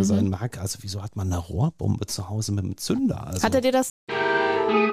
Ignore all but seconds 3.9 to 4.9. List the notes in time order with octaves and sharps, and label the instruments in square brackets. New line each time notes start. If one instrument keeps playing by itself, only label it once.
[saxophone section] A#3 E4 G4 [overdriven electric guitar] G#4 A#4 [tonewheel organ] G5
[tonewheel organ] A4
[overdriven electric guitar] A3 [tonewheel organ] G#4 D#6